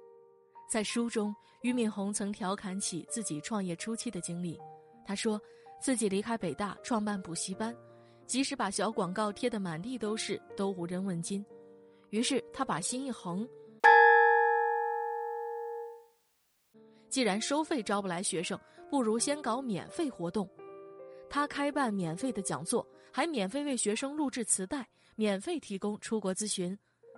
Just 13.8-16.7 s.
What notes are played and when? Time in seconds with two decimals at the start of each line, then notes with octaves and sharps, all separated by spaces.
13.84 A#4 G#5 A5 G#6 A6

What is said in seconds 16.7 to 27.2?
既然收费招不来学生，不如先搞免费活动。他开办免费的讲座，还免费为学生录制磁带，免费提供出国咨询。